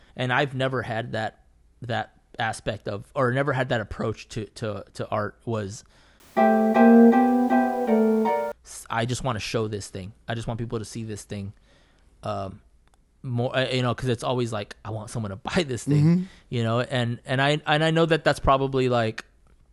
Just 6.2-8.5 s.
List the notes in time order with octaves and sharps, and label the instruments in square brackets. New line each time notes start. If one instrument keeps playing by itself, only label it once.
[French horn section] A3 [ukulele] G4 C5 E5 G#5
[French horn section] A#3 [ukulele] G4 C5 E5 G#5
[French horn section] B3 [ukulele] G4 C5 E5 G#5
[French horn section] B3 [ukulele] G4 C5 E5 G#5
[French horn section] A3 [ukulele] A#4 D5 F#5 A#5
[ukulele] A#4 D5 F#5 A#5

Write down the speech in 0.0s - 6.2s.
And I've never had that that aspect of or never had that approach to to to art was